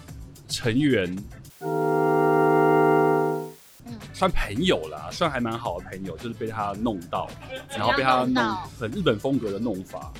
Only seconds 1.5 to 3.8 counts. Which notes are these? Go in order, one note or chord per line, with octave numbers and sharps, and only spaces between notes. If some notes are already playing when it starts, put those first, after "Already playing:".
D#3 B3 G4 A4 F5 A#5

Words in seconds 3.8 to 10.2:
算朋友啦，算还蛮好的朋友，就是被他弄到，然后被他弄很日本风格的弄法。